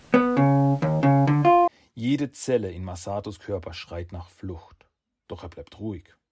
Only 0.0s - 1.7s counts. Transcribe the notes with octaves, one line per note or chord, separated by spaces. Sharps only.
B3
C#3
D#2
C#3
D3
F4